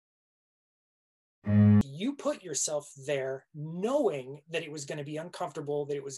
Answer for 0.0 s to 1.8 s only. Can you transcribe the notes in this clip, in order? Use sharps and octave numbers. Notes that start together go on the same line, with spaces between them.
G#2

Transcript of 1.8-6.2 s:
You put yourself there knowing that it was going to be uncomfortable, that it was